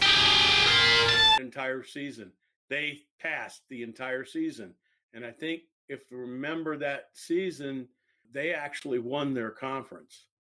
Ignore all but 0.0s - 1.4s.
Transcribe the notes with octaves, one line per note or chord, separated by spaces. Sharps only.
G4 G#4
A#4 C6
A5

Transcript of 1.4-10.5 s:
entire season they passed the entire season. And I think if you remember that season, they actually won their conference.